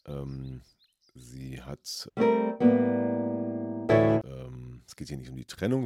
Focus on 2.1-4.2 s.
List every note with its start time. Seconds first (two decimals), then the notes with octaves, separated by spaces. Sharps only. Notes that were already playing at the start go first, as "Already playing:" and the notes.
2.17 G3 A3 C4 A#4
2.60 A2 G3 A#3 B3
3.89 D2 A2 E3 E4 A4 C#5